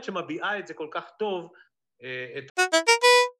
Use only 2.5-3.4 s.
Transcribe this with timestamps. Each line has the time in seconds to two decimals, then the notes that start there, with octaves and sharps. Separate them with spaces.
2.58 F#4
2.73 E4
2.88 A#4
3.03 B4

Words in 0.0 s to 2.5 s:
שמביעה את זה כל כך טוב, אה, את